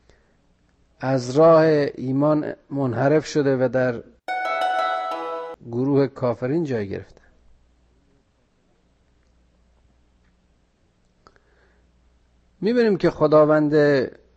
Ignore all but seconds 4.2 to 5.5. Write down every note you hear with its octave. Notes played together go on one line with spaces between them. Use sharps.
F#5
C#3 E5
F#5
C#3 E5
E3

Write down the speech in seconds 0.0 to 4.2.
از راه ایمان منحرف شده و در